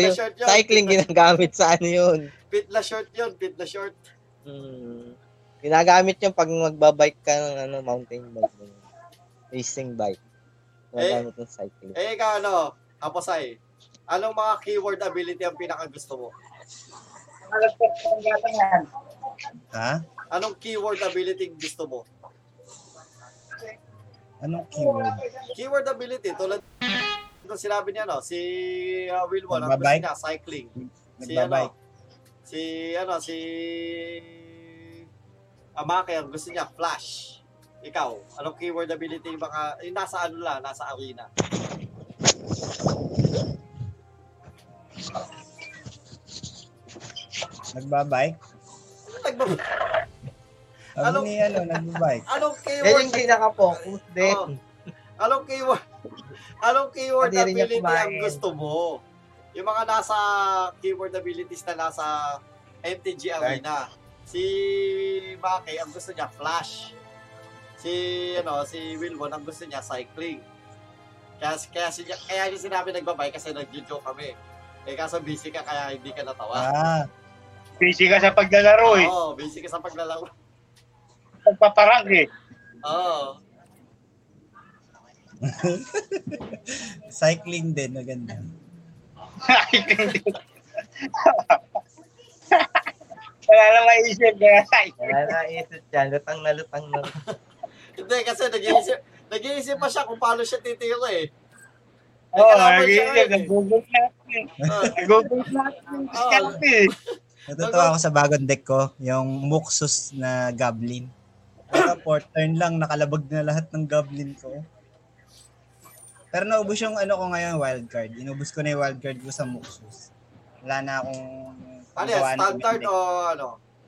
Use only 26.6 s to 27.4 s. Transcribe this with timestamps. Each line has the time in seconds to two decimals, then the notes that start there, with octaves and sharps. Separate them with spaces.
26.82 B3
26.88 G3
26.94 B3
27.00 G#4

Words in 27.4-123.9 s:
ng sinabi niya, no, si uh, Wilwon, ang gusto Nagbabike? niya, cycling. Si Nagbabike? ano, si ano, si Amake, ang gusto niya, flash. Ikaw, anong keyword ability yung mga, yung nasa ano lang, nasa arena? Nagbabike? Nagba- Sabi Anong- ni ano, nagbabike. Anong Yan keyword, yung pinaka-focus din. Oo. Anong keyword, anong keyword Hindi ability ang gusto mo? Yung mga nasa keyword abilities na nasa MTG Arena. Si Maki, ang gusto niya, flash. Si, ano, si Wilwon, ang gusto niya, cycling. Kaya, kaya, si, kaya yung sinabi nagbabay kasi nag-joke kami. Eh, kaso busy ka kaya hindi ka natawa. Ah, Busy ka sa paglalaro eh. Oo, busy ka sa paglalaro. Pagpaparang eh. Oo. cycling din, maganda. Wala na maisip kaya Wala na isip dyan. Lutang na lutang na. Hindi, kasi nag-iisip, nag-iisip pa siya kung paano siya titira eh. Oo, oh, nag-iisip. eh. Nag-google natin. Oo. Nag-google natin. Scam eh. Natutuwa ako sa bagong deck ko, yung Muxus na Goblin. Ito, fourth turn lang, nakalabag na lahat ng Goblin ko. Pero naubos yung ano ko ngayon, wild card. Inubos ko na yung wild card ko sa Muxus. Wala na akong Ano yan, standard o ano,